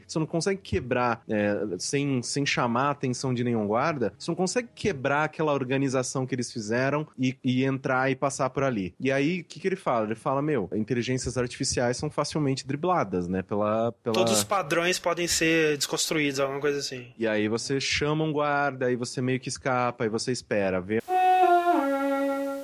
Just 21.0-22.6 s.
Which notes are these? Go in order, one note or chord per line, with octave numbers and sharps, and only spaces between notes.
F#4
F4
C#4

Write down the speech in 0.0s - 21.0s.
Você não consegue quebrar é, sem, sem chamar a atenção de nenhum guarda. Você não consegue quebrar aquela organização que eles fizeram e, e entrar e passar por ali. E aí, o que, que ele fala? Ele fala: Meu, inteligências artificiais são facilmente dribladas, né? Pela. pela... Todos os padrões podem ser desconstruídos, alguma coisa assim. E aí você chama um guarda, aí você meio que escapa, aí você espera, vê